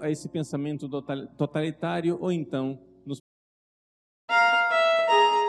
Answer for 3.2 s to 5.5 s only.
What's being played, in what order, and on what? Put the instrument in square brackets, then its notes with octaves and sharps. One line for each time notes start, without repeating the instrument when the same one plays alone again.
[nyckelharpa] F5 A#5
E5
G#4 A#5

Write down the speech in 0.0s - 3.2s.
a esse pensamento totalitário ou então nos